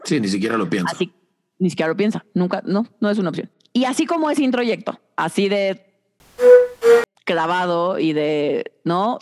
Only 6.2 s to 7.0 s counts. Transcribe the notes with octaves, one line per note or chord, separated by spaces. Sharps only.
B4
A#4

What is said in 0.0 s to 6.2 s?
Sí, ni siquiera lo piensa. Así, ni siquiera lo piensa, nunca, no, no es una opción. Y así como es introyecto, así de